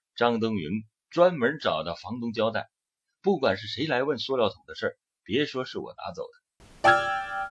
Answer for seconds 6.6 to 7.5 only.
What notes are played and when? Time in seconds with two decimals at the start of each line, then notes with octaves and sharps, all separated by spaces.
6.84 D5 G5 E6 F6 G#6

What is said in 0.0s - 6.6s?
张登云专门找到房东交代，不管是谁来问塑料桶的事别说是我拿走的。